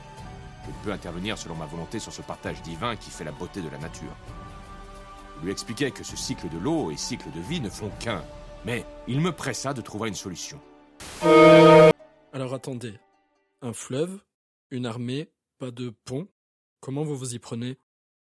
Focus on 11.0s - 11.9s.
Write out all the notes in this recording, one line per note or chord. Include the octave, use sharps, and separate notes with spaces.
E3 D#4 A#4 D#5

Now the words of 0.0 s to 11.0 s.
Je peux intervenir selon ma volonté sur ce partage divin qui fait la beauté de la nature. Je lui expliquais que ce cycle de l'eau et cycle de vie ne font qu'un, mais il me pressa de trouver une solution.